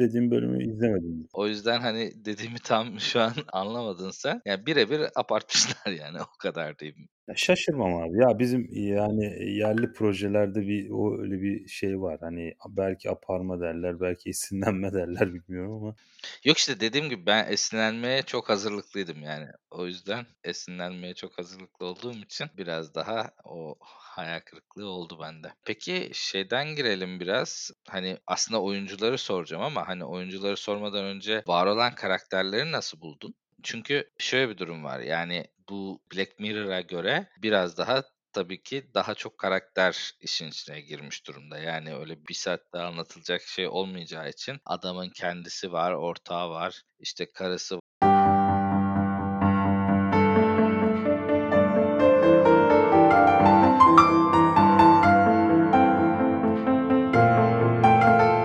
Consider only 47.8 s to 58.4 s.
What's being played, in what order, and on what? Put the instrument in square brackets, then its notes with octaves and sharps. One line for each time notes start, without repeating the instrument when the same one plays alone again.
[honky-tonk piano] G2 [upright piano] G4
[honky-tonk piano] G2
G2
G2
G2
G2
G2
G2
G2
[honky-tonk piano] G2 [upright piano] A4
[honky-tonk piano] A3
A3
A3
D4
D4
[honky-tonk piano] G2 [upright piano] D5
[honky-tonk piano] A3
[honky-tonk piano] D4 [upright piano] C5
[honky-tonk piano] E3 [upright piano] C5
[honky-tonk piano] E3 [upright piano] A#4
[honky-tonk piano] D4 [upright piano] A4
[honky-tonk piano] E3 [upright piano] G4
[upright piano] F5
[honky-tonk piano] D4
[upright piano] G5
[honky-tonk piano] G2
[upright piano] A5
[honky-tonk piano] C4 [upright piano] A5
[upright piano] C6
[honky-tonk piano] E3
[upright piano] D6
[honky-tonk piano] E3
[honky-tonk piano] E3 [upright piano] A#5
[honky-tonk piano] G2 [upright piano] A5
[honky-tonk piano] E3 [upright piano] A5
[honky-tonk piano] G2 [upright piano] F5
[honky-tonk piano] A3
E3
[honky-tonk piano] C4 [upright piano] G5
[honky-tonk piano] E3
C4
A3
C4
C4
[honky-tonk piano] A#2 [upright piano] F5
[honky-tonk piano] A3
A#2
[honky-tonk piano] A3 [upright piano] G5
[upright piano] F5
[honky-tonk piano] A3
[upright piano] A4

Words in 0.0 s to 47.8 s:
Dediğim bölümü izlemedim. O yüzden hani dediğimi tam şu an anlamadın sen. Yani birebir abartmışlar yani o kadar diyeyim. Ya şaşırmam abi. Ya bizim yani yerli projelerde bir o öyle bir şey var. Hani belki aparma derler, belki esinlenme derler bilmiyorum ama. Yok işte dediğim gibi ben esinlenmeye çok hazırlıklıydım yani. O yüzden esinlenmeye çok hazırlıklı olduğum için biraz daha o hayal kırıklığı oldu bende. Peki şeyden girelim biraz. Hani aslında oyuncuları soracağım ama hani oyuncuları sormadan önce var olan karakterleri nasıl buldun? Çünkü şöyle bir durum var. Yani bu Black Mirror'a göre biraz daha tabii ki daha çok karakter işin içine girmiş durumda. Yani öyle bir saatte anlatılacak şey olmayacağı için adamın kendisi var, ortağı var, işte karısı